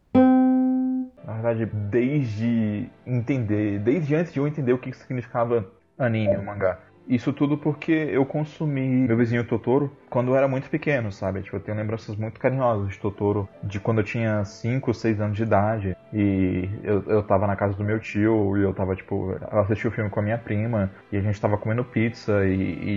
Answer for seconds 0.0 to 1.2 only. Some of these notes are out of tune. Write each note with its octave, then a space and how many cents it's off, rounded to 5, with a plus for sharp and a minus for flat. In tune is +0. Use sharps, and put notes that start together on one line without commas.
C4 -25